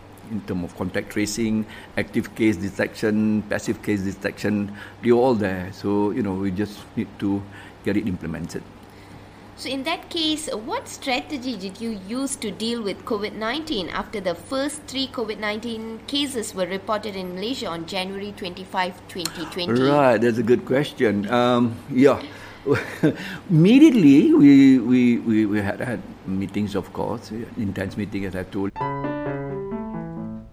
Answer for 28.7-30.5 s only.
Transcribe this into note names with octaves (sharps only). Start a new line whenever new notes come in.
A5
C#3 B5
D4
C#3
G3
A3
E3
A2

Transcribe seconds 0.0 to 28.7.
in terms of contact tracing, active case detection, passive case detection, they're all there. So, you know, we just need to get it implemented. So, in that case, what strategy did you use to deal with COVID 19 after the first three COVID 19 cases were reported in Malaysia on January 25, 2020? Right, that's a good question. Um, yeah. Immediately, we, we, we, we had, had meetings, of course, intense meeting, as I told